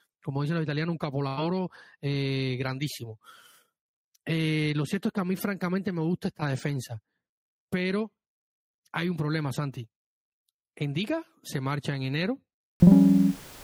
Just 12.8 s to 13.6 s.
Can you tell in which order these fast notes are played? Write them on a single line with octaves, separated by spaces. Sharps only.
F3 G3 C#4